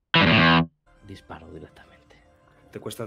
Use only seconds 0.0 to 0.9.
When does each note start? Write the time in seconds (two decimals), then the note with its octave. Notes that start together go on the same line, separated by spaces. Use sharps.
0.15 E3
0.21 G2
0.26 E2
0.32 A2
0.37 E2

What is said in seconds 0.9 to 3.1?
Disparo directamente. Te cuesta